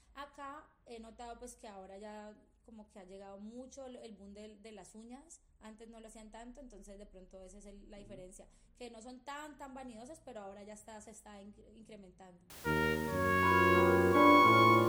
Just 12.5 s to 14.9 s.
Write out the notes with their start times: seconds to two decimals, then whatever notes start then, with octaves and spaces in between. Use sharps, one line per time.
12.66 D#2 A#4
13.10 F#2 C#5
13.43 F4 B4
13.74 A#3 B3 G4
14.15 C#4 D4 B4 C#5 C#6
14.44 A2 F4 D5